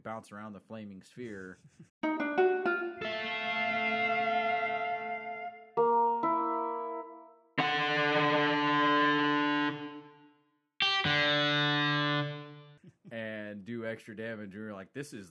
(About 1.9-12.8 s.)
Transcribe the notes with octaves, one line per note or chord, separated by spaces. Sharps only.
D#4
D4
F#4
F4
A4 E5 F5
A#3
E4
D3 F#5
G4
D3